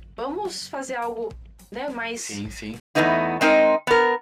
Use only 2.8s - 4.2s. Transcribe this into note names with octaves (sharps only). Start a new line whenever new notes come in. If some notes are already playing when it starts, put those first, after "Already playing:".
E2 B2 A3 B3 D#4 E4
G#3 C4 D#4 A#4
B3 A#4